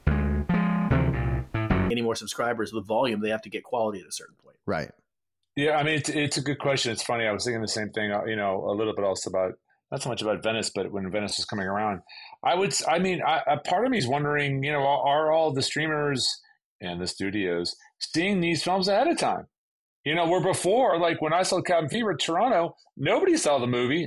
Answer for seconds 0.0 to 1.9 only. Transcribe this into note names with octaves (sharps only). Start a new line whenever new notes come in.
D2 G#3
F3 G#3
D2 C3 E3 F3
C2 A#2
A2
G1 F#2 D3 F#3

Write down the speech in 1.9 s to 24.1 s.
any more subscribers with volume. They have to get quality at a certain point. Right. Yeah, I mean, it's, it's a good question. It's funny. I was thinking the same thing, uh, you know, a little bit also about, not so much about Venice, but when Venice was coming around. I would. I mean, I, a part of me is wondering, you know, are, all the streamers and the studios seeing these films ahead of time? You know, where before, like when I saw Cabin Fever Toronto, nobody saw the movie.